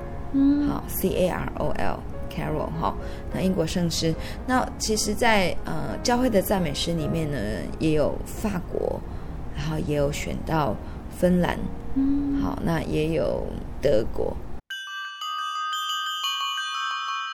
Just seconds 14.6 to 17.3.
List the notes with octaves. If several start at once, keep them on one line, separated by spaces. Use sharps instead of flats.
G6 F#7
D6
G6
D#6 F#7
G6
D#6
G6 G7
D#6 F#7
G6 G7
C#6 F#7
C#6
G6
E6
C#6
C#6